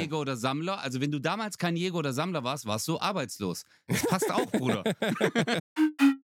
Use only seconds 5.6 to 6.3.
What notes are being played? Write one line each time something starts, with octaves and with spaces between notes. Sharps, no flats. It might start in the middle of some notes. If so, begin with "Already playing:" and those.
D#4
C#4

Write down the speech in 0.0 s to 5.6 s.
Jäger oder Sammler. Also wenn du damals kein Jäger oder Sammler warst, warst du arbeitslos. Das passt auch, Bruder.